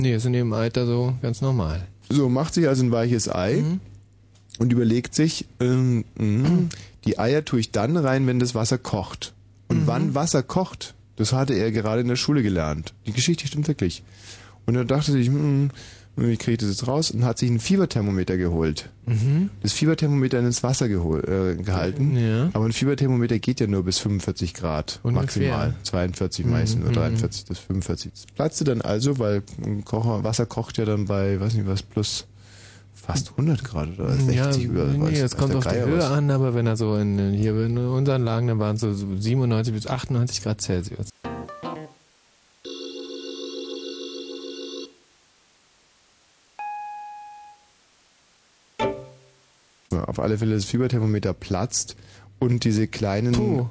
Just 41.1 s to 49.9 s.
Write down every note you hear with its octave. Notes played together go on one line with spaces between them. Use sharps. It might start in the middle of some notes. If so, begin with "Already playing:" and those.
E2 C3 A#3 G4 A#5
D5
E3 B3 C4 D#4 F4
D#3
C#4 F4 F#4 A4 B4
G#5
C3 D4 A4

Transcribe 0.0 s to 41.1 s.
Nee, ist in dem Alter so ganz normal. So, macht sich also ein weiches Ei Mhm. und überlegt sich, ähm, mh, die Eier tue ich dann rein, wenn das Wasser kocht. Und Mhm. wann Wasser kocht, das hatte er gerade in der Schule gelernt. Die Geschichte stimmt wirklich. Und er dachte sich, hm, wie kriege ich das jetzt raus? Und hat sich ein Fieberthermometer geholt. Mhm. Das Fieberthermometer ins Wasser gehol äh, gehalten. Ja. Aber ein Fieberthermometer geht ja nur bis 45 Grad Ungefähr. maximal. 42 Mhm, meistens, nur mhm. 43 bis 45. Das platzte dann also, weil Kocher, Wasser kocht ja dann bei, weiß nicht was, plus fast 100 Grad oder 60 ja, über. nee, es kommt auf die Höhe was. an, aber wenn er so in, hier in unseren Lagen, dann waren es so 97 bis 98 Grad Celsius.